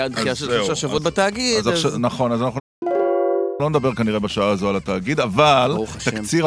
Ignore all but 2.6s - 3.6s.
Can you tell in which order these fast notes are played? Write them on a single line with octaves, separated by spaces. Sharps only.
F4 F5 C#5 G4 B4